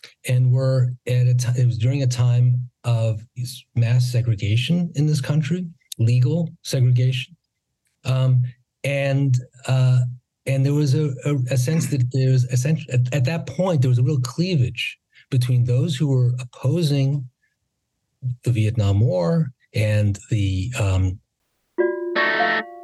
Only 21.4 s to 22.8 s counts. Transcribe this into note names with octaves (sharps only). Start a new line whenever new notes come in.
F4 F#4 D5
A3 D#4 D5 C#6
F5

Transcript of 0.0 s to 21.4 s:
and were at a time it was during a time of mass segregation in this country legal segregation. Um, and uh, and there was a, a, a sense that there was essentially at, at, that point there was a real cleavage between those who were opposing the Vietnam War and the um,